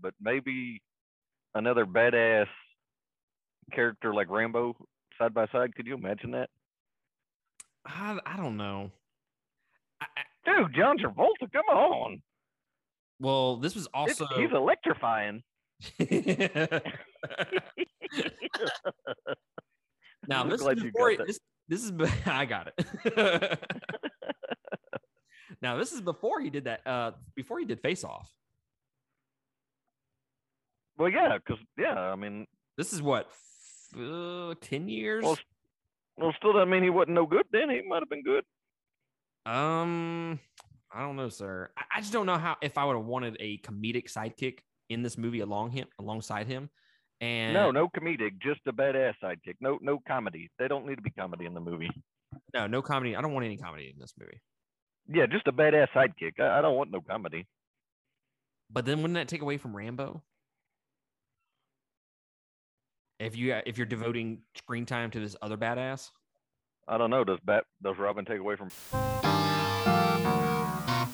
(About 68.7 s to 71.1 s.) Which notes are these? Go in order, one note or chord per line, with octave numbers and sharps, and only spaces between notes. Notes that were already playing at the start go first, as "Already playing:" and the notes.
D#1 G#2 C3 C4 C5
G2 D#3 A#4 G#5 A5
E3 F#3 G#3 F4 G4 A4 F5
D2 F#4
B2 F4 A#5 C#6